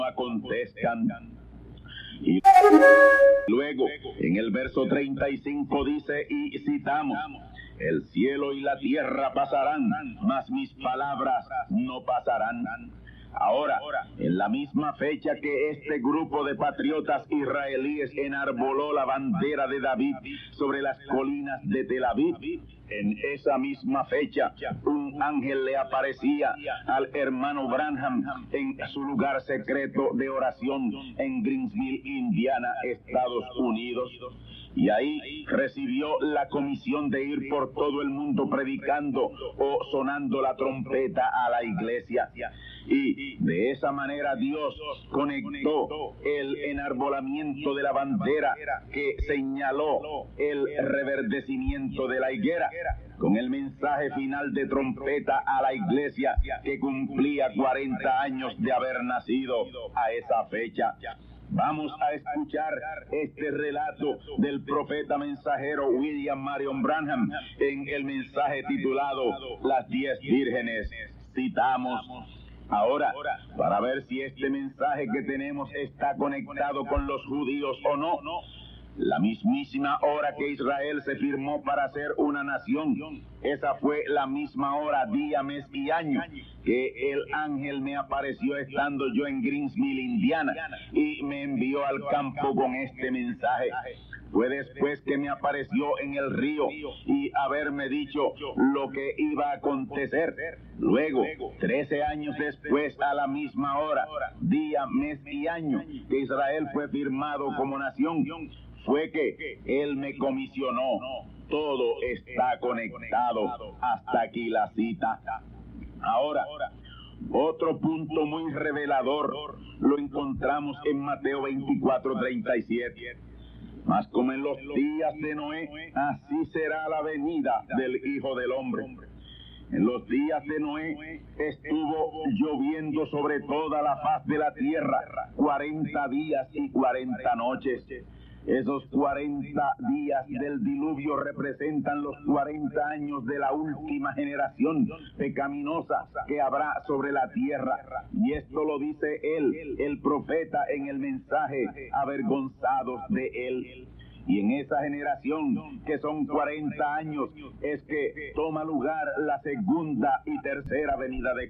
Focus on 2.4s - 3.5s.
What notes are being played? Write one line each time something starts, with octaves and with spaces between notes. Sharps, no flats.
G5
F#5
G#4
D#4
C#5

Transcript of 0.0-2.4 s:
acontezcan. Y